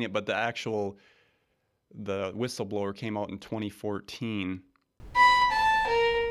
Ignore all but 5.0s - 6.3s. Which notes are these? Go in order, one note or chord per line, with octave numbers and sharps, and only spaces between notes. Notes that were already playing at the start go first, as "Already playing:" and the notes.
B5
A5
A#4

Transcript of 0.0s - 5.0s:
it, but the actual the whistleblower came out in 2014.